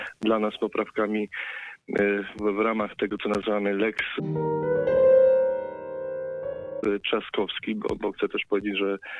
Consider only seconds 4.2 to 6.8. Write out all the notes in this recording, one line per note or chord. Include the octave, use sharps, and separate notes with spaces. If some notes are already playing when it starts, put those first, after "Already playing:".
Already playing: D#3 G3 A#3
A#4
B4
C#5
C5
C#5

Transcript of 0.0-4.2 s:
dla nas poprawkami w ramach tego, co nazywamy Lex